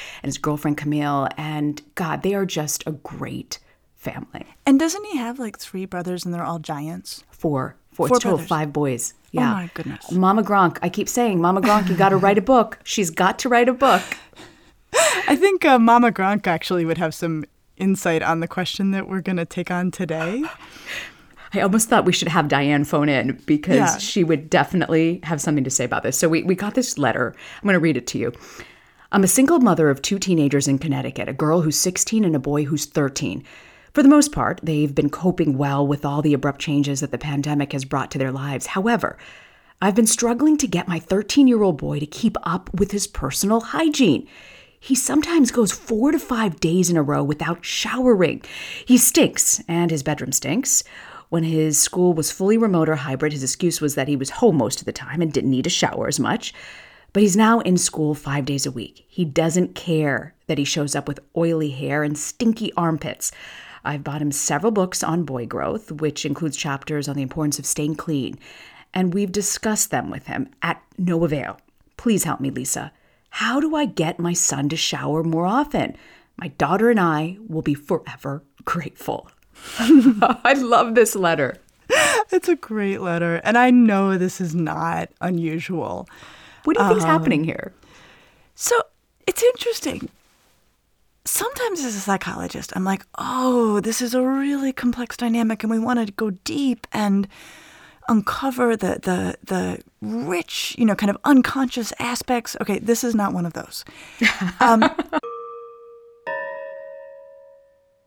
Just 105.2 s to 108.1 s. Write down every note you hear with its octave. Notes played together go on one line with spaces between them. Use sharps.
A#4 D6
C#5 D#5 A#5 B5 A6 A#6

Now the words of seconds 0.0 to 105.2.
and his girlfriend Camille, and God, they are just a great family. And doesn't he have like three brothers and they're all giants? Four, four, Four total five boys. Yeah. my goodness. Mama Gronk. I keep saying, Mama Gronk, you got to write a book. She's got to write a book. I think uh, Mama Gronk actually would have some insight on the question that we're going to take on today. I almost thought we should have Diane phone in because Yeah. she would definitely have something to say about this. So we, we got this letter. I'm going to read it to you. I'm a single mother of two teenagers in Connecticut, a girl who's 16 and a boy who's 13. For the most part, they've been coping well with all the abrupt changes that the pandemic has brought to their lives. However, I've been struggling to get my 13 year old boy to keep up with his personal hygiene. He sometimes goes four to five days in a row without showering. He stinks, and his bedroom stinks. When his school was fully remote or hybrid, his excuse was that he was home most of the time and didn't need a shower as much. But he's now in school five days a week. He doesn't care that he shows up with oily hair and stinky armpits. I've bought him several books on boy growth, which includes chapters on the importance of staying clean, and we've discussed them with him at no avail. Please help me, Lisa. How do I get my son to shower more often? My daughter and I will be forever grateful. I love this letter. It's a great letter. And I know this is not unusual. What do you think think's happening here? So it's interesting. Sometimes, as a psychologist, I'm like, oh, this is a really complex dynamic and we want to go deep. And uncover the the the rich, you know, kind of unconscious aspects. Okay, this is not one of those. Um,